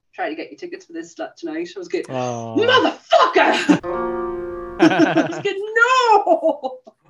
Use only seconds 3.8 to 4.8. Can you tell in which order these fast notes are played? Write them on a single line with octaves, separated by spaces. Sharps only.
F3 F#3 A#3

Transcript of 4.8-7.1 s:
I was good. No.